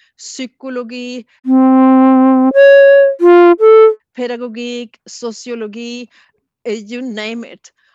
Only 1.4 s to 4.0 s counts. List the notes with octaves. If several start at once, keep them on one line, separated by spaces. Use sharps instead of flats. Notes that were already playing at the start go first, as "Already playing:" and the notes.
C4
C#5
F4
A4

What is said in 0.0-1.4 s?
psykologi,